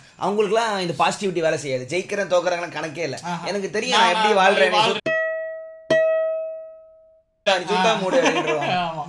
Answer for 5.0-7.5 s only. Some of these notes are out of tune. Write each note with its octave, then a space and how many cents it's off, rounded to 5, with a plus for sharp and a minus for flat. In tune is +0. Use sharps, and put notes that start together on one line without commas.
E5 -40
E5 -45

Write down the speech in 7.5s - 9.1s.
சுத்தா மூடு அப்படின்றவாங்க. ஆமா.